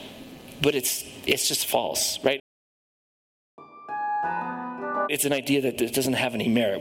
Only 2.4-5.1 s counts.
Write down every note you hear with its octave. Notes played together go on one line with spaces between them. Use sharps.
D6
G#5
F3 B4 A5 A#5
B3
D4 G4
G#3 D4 B4 C#5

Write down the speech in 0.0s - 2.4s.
but it's it's just false, right?